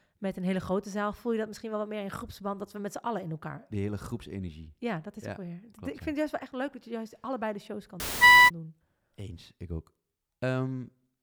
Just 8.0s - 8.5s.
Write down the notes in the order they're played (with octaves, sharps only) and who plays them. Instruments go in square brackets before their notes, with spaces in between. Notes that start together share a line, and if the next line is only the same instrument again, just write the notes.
[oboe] B5